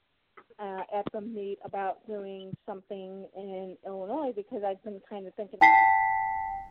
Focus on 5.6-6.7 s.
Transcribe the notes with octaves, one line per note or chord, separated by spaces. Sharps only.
G5 A5 B6 C7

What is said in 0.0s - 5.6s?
uh, at the meet about doing something in Illinois because I've been kind of thinking